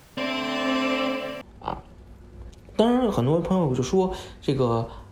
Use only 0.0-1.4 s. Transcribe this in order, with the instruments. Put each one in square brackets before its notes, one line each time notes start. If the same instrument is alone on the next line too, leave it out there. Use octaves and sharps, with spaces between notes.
[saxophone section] D3 A3 D5 [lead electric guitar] C4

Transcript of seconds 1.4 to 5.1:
啊？当然，很多朋友就说这个